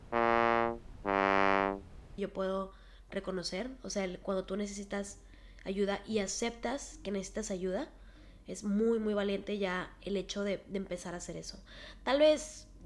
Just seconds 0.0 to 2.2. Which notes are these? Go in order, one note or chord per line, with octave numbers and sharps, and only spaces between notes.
A#2
G2